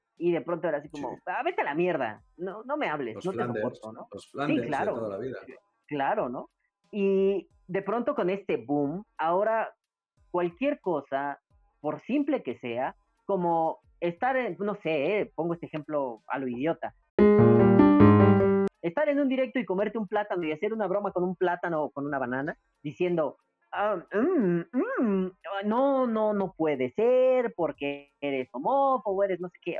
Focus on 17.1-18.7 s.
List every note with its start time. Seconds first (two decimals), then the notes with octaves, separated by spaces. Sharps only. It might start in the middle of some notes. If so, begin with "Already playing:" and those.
17.19 G#3
17.38 A#2
17.59 G3
17.79 D4
18.00 G#2
18.20 G3
18.40 G3